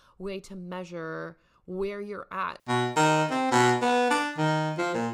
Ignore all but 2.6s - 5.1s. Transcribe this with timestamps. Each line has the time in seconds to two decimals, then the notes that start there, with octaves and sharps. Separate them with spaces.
2.68 B2
2.96 D#3
3.31 C4
3.52 B2
3.82 B3
4.10 D4
4.37 D#3
4.78 F3
4.94 A#2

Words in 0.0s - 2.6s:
way to measure where you're at.